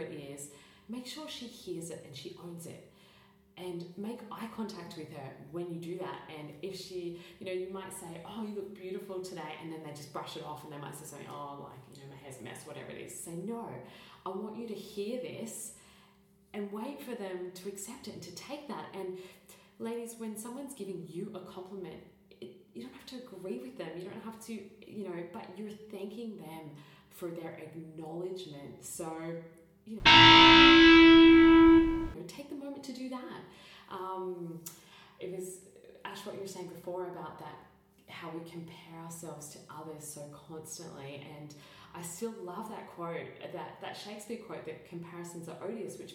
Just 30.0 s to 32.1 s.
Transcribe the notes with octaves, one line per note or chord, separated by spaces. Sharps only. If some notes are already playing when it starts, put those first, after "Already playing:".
E4 A#5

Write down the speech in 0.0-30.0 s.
it is, make sure she hears it and she owns it. And make eye contact with her when you do that. And if she, you know, you might say, Oh, you look beautiful today, and then they just brush it off and they might say something, Oh, like, you know, my hair's a mess, whatever it is. Say, No, I want you to hear this and wait for them to accept it and to take that. And ladies, when someone's giving you a compliment, it, you don't have to agree with them. You don't have to, you know, but you're thanking them for their acknowledgement. So, you